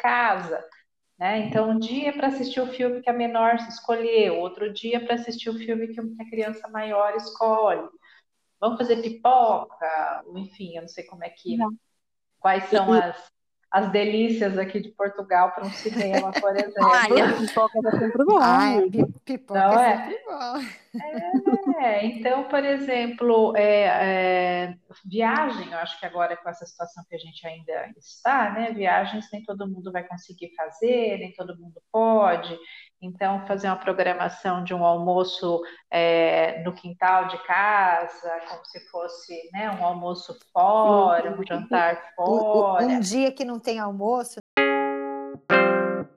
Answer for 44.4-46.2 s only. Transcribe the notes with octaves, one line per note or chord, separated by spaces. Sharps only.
C#4 G#4
F3 G3 C4 C5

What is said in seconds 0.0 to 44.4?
casa, né, então um dia para assistir o filme que a menor escolheu, outro dia para assistir o filme que a criança maior escolhe, vamos fazer pipoca, enfim, eu não sei como é que, não. quais são as as delícias aqui de Portugal para um cinema, por exemplo. Olha, pipoca é sempre bom. Ai, pipoca Não é, é sempre bom. É, então, por exemplo, é, é, viagem, eu acho que agora com essa situação que a gente ainda está, né? Viagens nem todo mundo vai conseguir fazer, nem todo mundo pode. Então, fazer uma programação de um almoço é, no quintal de casa, como se fosse né, um almoço fora, um jantar fora. Um, um, dia que não tem almoço,